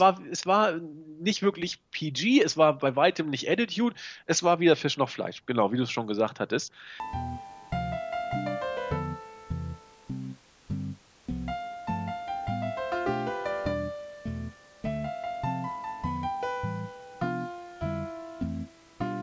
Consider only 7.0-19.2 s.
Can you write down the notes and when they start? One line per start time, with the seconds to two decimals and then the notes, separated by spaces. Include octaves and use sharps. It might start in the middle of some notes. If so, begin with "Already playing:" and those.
Already playing: A5 B5
7.13 E2 B2 B3 G5
7.72 D2 C3 F3 F5
7.92 E5
8.12 F5
8.31 C3 G3 D4 F5
8.46 D5
8.61 C5
8.77 B4
8.91 E2 D3 F3 B3 A4
9.50 E2 C3 E3
10.09 C3 G3 C4
10.70 G2 D3 G3 C4
11.28 C2 C3 F3 B3
11.48 F5
11.87 G2 F3 A3 A5
12.08 F5
12.28 G5
12.47 A2 G3 B3 F5
12.62 E5
12.77 C5
12.92 F4
13.06 B2 A3 D4 G4
13.27 B4
13.45 D5
13.65 E2 B2 G3 D4 D5
14.25 E2 B2 A3
14.84 D2 D3 A3 E5
15.04 F5
15.24 F5
15.43 C3 F3 C4 A5
15.64 B5
15.84 A5
16.03 E2 D3 F3 B3 B5
16.23 G5
16.43 B4
16.63 A2 E3 G3
17.21 C3 F3 B3 D4 F4
17.81 F2 D3 G3 E4
18.41 F2 E3 A3 C4
19.00 B2 G3 D4 F4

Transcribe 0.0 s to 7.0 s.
Genau, aber es war, es war nicht wirklich PG, es war bei weitem nicht Attitude, es war wieder Fisch noch Fleisch. Genau, wie du es schon gesagt hattest.